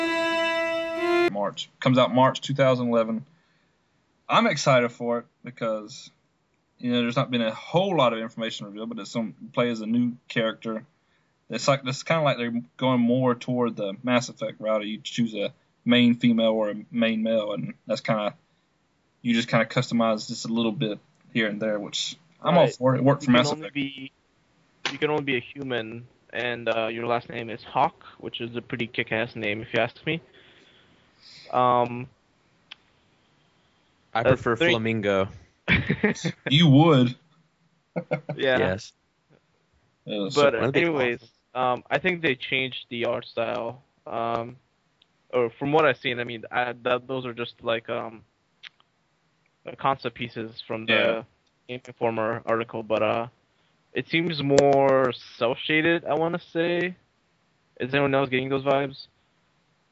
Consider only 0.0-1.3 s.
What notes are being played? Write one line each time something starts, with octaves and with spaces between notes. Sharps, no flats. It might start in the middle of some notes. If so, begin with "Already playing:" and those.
Already playing: E4
F4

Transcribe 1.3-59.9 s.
March comes out March 2011. I'm excited for it because you know there's not been a whole lot of information revealed, but it's some play as a new character. It's like it's kind of like they're going more toward the Mass Effect route. You choose a main female or a main male, and that's kind of you just kind of customize just a little bit here and there, which I'm all Right. for. It worked for you Mass Effect. be you can only be a human, and uh, your last name is Hawk, which is a pretty kick-ass name if you ask me. Um, I Uh, prefer three- flamingo. You would. yeah. Yes. Uh, so- But One anyways, um, I think they changed the art style. Um, or from what I've seen, I mean, I, that, those are just like um, uh, concept pieces from the Yeah. Game Informer article. But uh, it seems more cel-shaded. I want to say. Is anyone else getting those vibes?